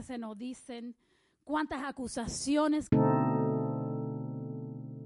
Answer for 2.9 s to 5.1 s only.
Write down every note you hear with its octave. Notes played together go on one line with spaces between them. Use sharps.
B2 D3 A3 C4 D#4 A4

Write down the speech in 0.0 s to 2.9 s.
se nos dicen, cuántas acusaciones